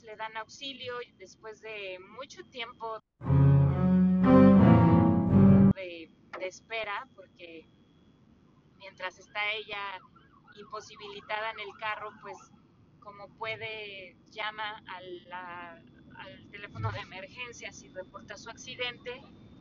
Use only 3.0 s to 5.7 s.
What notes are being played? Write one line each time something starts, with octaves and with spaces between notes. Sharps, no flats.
F2 C#3
F#3
G1 G3 C4
F#1 F2 A#2 E3 F#3 A#3
G#2
G1 G2 A#2 C#3 G3